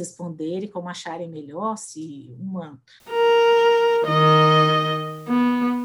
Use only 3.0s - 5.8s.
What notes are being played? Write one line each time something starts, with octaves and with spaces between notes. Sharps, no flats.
A#4
D#3 D#5
B3